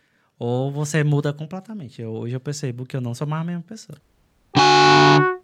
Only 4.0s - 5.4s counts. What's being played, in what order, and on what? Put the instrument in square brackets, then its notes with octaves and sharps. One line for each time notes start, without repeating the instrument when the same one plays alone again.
[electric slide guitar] D3 G#5 [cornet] F#4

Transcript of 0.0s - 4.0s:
Ou você muda completamente. Eu- hoje eu percebo que eu não sou mais a mesma pessoa.